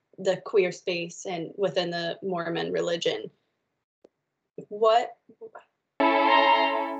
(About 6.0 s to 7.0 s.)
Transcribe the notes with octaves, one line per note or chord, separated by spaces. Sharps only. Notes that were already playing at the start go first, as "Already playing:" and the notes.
Already playing: C#4 E4 A4
A#5 C6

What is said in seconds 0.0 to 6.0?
the queer space and within the Mormon religion, what